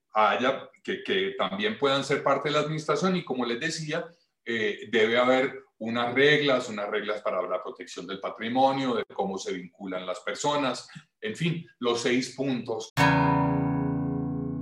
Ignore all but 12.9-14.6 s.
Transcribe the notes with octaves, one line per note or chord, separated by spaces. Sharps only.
E2 C#3 G3 B3 A#4 G#5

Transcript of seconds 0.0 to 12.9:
haya, que, que también puedan ser parte de la administración y como les decía, eh, debe haber unas reglas, unas reglas para la protección del patrimonio, de cómo se vinculan las personas, en fin, los seis puntos